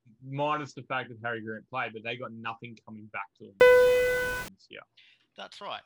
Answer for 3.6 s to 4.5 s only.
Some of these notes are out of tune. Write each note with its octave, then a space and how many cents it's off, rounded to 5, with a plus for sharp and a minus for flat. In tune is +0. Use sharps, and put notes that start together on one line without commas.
B4 +15